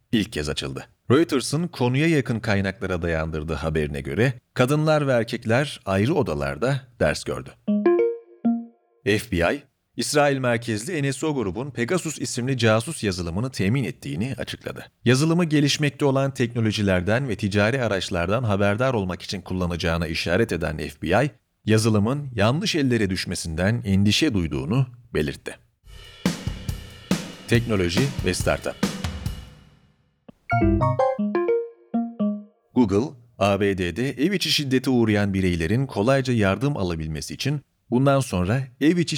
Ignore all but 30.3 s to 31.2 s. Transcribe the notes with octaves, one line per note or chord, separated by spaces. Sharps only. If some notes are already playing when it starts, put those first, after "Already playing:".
A#2 F5 F6 C#7
G#1 F#2 G3 E4 F4
G#2 C3 D#5 A#5 C#6
C5 C#5 G5 G#5 C6